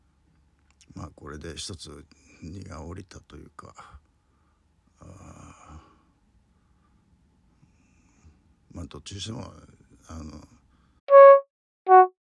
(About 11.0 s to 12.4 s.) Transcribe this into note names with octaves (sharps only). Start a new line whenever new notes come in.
C#5
F#4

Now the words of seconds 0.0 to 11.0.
まあこれで一つ荷が下りたというかあまあどっちにしてもあの